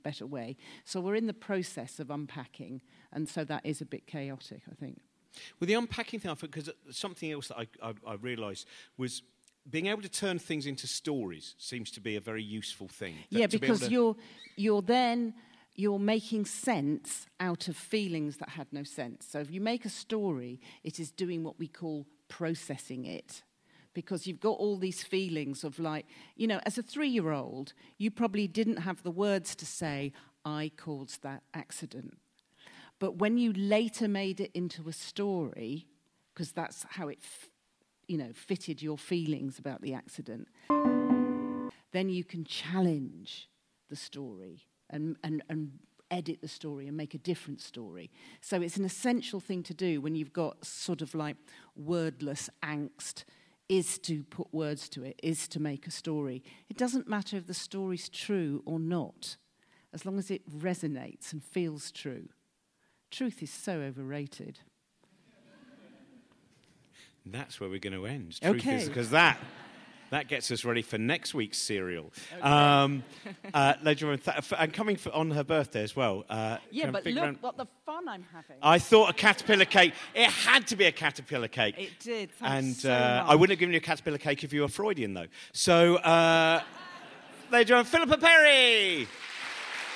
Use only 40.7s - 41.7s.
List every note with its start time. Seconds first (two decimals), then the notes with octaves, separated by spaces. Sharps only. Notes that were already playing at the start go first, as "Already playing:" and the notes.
Already playing: D4 C6
40.85 B3
41.10 B3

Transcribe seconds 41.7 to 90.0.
then you can challenge the story and, and, and edit the story and make a different story. So it's an essential thing to do when you've got sort of like wordless angst is to put words to it, is to make a story. It doesn't matter if the story's true or not, as long as it resonates and feels true. Truth is so overrated. That's where we're going to end. Truth Okay. because that. That gets us ready for next week's serial. Um, uh, ladies and th- and coming for, on her birthday as well. Uh, Yeah, but look round- what the fun I'm having. I thought a caterpillar cake. It had to be a caterpillar cake. It did. Thanks and so uh, much. I wouldn't have given you a caterpillar cake if you were Freudian, though. So, uh, ladies and Philippa Perry.